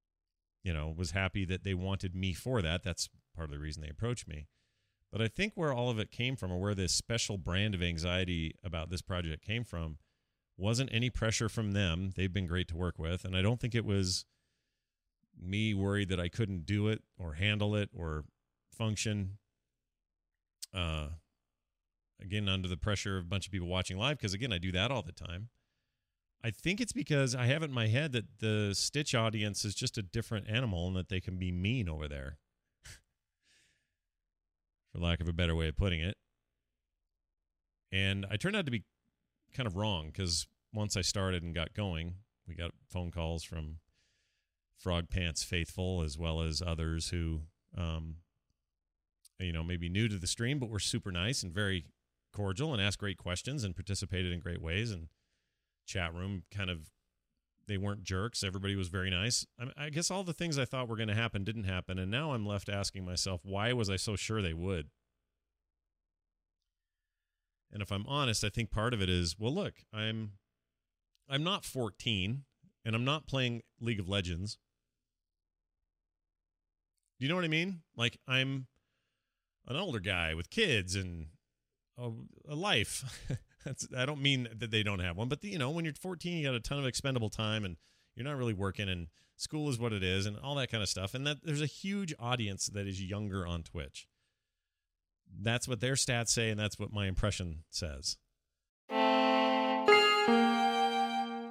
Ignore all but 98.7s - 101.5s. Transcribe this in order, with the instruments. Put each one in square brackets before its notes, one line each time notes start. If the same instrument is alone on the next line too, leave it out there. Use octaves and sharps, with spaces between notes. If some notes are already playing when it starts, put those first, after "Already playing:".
[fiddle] A3 C4
[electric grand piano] G#4 C7 [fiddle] F6
[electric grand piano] A#3 [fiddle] G5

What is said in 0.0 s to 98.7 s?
you know, was happy that they wanted me for that. That's part of the reason they approached me. But I think where all of it came from, or where this special brand of anxiety about this project came from, wasn't any pressure from them. They've been great to work with. And I don't think it was me worried that I couldn't do it or handle it or function. Uh, again, under the pressure of a bunch of people watching live, because again, I do that all the time. I think it's because I have it in my head that the Twitch audience is just a different animal and that they can be mean over there for lack of a better way of putting it. And I turned out to be kind of wrong because once I started and got going, we got phone calls from Frog Pants faithful as well as others who, um, you know, maybe new to the stream, but were super nice and very cordial and asked great questions and participated in great ways. And chat room kind of they weren't jerks. Everybody was very nice. I, I guess all the things I thought were going to happen didn't happen, and now I'm left asking myself, why was I so sure they would? And if I'm honest, I think part of it is, well, look, I'm I'm not 14 and I'm not playing League of Legends. Do you know what I mean? Like I'm an older guy with kids and a, a life. I don't mean that they don't have one, but the, you know, when you're 14, you got a ton of expendable time and you're not really working and school is what it is and all that kind of stuff. And that there's a huge audience that is younger on Twitch. That's what their stats say, and that's what my impression says.